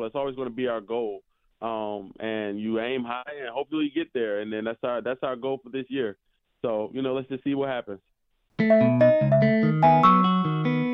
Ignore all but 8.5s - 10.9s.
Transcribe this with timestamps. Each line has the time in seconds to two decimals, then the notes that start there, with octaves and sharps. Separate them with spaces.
8.60 A3
8.70 E5
8.81 B2
9.01 D#4 D#5
9.21 C#2
9.32 E5
9.42 A3
9.63 D#3
9.83 B3 E5 G#5
10.03 F#3 C#6 E6
10.24 F#4
10.45 D#3
10.65 B3